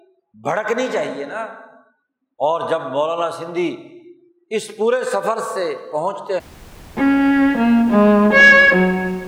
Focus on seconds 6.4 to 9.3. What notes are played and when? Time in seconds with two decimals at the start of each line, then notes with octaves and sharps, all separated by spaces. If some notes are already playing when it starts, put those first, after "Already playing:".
6.98 C#4
7.58 A#3
7.90 G#3
8.34 C#5
8.75 F#3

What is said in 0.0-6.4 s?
بھڑکنی چاہیے نا۔ اور جب مولانا سندھی اس پورے سفر سے پہنچتے